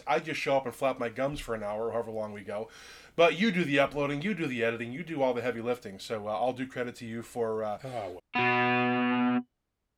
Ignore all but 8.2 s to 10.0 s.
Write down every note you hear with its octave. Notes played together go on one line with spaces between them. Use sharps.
B2 B3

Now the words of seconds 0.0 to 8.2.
I just show up and flap my gums for an hour, however long we go. But you do the uploading, you do the editing, you do all the heavy lifting. So uh, I'll do credit to you for uh, Oh, well.